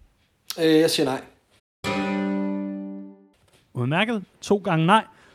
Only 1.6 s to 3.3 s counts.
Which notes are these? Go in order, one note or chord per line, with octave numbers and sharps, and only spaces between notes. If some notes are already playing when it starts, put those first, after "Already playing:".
G3 D4 D#5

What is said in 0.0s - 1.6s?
Øh, jeg siger nej.